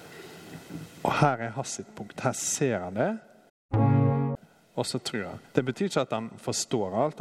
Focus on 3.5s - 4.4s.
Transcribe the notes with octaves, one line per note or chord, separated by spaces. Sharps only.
A2 C#3 A#3 C#4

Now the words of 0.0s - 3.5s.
Og Her er hans punkt. Her ser han det,